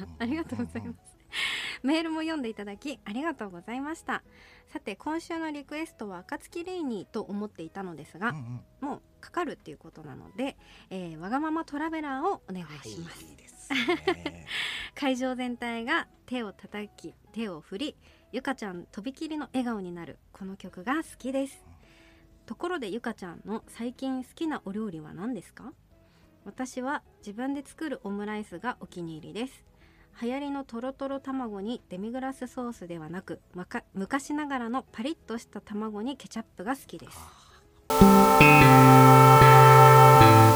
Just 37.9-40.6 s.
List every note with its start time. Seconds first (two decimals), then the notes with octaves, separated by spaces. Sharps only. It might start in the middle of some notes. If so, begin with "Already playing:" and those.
Already playing: C4 A4 D5 G5
38.01 G3
38.40 D3
38.61 C3
39.41 C3
40.21 A2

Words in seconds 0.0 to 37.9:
うん。ありがとうございますメールも読んでいただきありがとうございました。さて今週のリクエストは暁レイニーと思っていたのですが、うんうん。もうかかるっていうことなので、えーわがままトラベラーをお願いします、いいですね。会場全体が手を叩き手を振りゆかちゃんとびきりの笑顔になるこの曲が好きです。ところでゆかちゃんの最近好きなお料理は何ですか？私は自分で作るオムライスがお気に入りです流行りのとろとろ卵にデミグラスソースではなくまか昔ながらのパリッとした卵にケチャップが好きです。